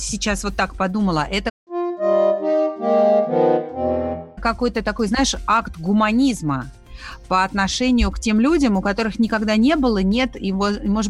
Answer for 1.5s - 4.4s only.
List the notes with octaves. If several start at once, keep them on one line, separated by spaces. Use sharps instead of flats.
F4
G3 F4 D#5
D#4 G4
G#3 A#3 G4
D#3 F3 B3
E2 B2 C4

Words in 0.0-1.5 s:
сейчас вот так подумала, это